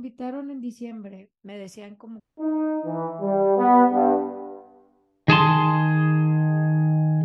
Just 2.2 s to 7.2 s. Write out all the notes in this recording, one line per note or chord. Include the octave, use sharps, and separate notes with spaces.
D#4
E3
G3
B3
G2
D#3 G#4 A5 C6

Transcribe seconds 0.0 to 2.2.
invitaron en diciembre, me decían como